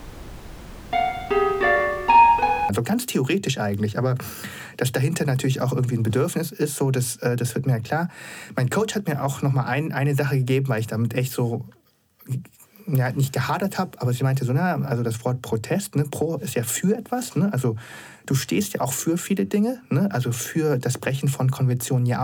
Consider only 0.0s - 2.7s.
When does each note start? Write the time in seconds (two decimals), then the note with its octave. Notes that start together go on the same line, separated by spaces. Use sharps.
0.93 F5 F#5
1.30 G4 G#4
1.61 F#4 D5 F5
2.08 G#5 A#5
2.38 B4 G#5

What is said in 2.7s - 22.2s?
Also ganz theoretisch eigentlich, aber dass dahinter natürlich auch irgendwie ein Bedürfnis ist, so das, äh, das wird mir ja klar. Mein Coach hat mir auch nochmal ein, eine Sache gegeben, weil ich damit echt so ja, nicht gehadert habe, aber sie meinte so, na, also das Wort Protest, ne, pro ist ja für etwas, ne, also du stehst ja auch für viele Dinge, ne, also für das Brechen von Konventionen ja